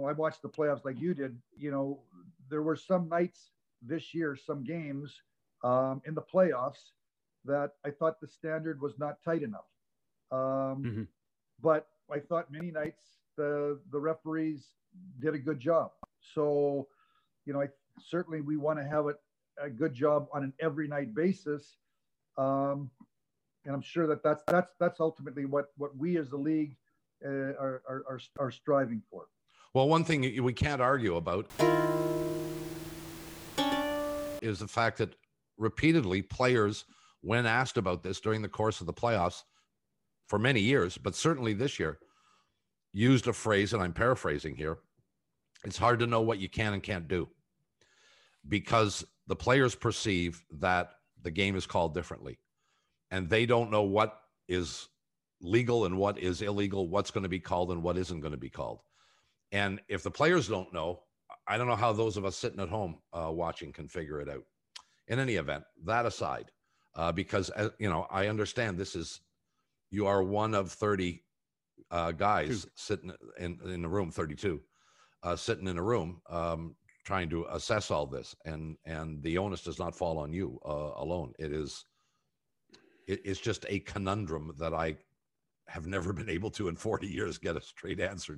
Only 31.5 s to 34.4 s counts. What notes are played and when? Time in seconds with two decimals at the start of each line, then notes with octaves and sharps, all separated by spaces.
31.59 D#3 E4 F4 A#4
33.58 C#4 D4 G5 C#6
33.72 D5